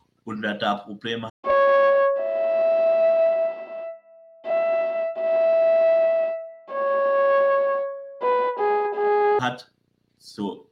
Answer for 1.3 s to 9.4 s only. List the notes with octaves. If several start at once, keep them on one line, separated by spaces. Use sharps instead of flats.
C#5
E5
E5
E5
C#5
B4
G#4
G#4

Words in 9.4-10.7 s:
hat, so